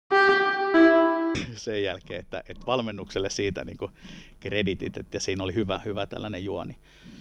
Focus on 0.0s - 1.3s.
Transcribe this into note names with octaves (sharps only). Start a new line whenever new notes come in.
G4
E4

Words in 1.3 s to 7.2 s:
sen jälkeen, että, että valmennukselle siitä niin kreditit, että siinä oli hyvä, hyvä tällainen juoni.